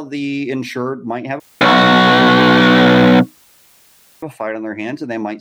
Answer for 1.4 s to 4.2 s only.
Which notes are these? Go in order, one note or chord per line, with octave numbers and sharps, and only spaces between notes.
B1 F#4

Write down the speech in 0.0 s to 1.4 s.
the insured might have